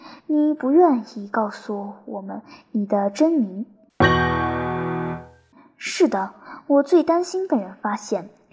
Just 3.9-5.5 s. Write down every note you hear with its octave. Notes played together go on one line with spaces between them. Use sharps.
E2 B2 C#6 G6 A#6 F#7